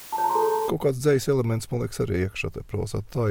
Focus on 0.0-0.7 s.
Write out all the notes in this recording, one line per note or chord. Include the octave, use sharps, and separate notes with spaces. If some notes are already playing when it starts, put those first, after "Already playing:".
A5
C#5
A#5
C6
A4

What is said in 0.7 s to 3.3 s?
kaut kāds dzīslis elements, man liekas, arī iekšā tajā prozā. Tā